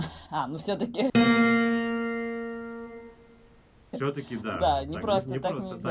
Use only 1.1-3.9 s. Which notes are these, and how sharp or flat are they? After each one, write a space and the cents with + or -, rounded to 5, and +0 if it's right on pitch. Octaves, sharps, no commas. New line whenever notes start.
A#3 -10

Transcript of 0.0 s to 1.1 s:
А, ну все-таки.